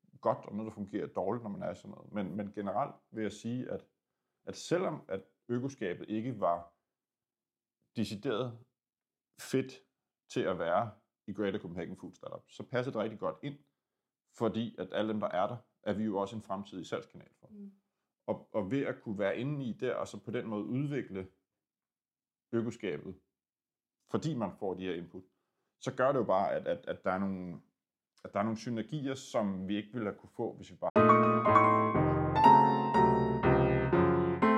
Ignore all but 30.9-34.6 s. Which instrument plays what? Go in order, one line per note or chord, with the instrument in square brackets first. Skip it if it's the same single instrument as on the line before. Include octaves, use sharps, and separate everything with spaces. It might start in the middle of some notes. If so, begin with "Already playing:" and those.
[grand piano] A#2 A3 D#4 A4 [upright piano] D#6
[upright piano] C#6
D#6
[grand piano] A2 A3 D#4 [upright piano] C6
[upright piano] C#6
C6
[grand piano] F1 F2 C3 D#3
[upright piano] A5
[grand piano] C#3 A3 C4 F#4 [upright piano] A#5
[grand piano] C#2 C3 F#3 A3 [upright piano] A#5
[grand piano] C#2 C3 F3
F#2 C#3 F3
[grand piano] A3 C4 [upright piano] C6